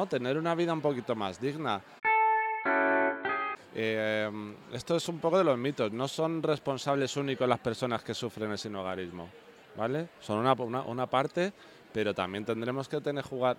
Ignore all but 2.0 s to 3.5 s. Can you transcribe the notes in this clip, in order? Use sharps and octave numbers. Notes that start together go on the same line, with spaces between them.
A4
C#4 E4 F#4 G4 A4
G4 G#4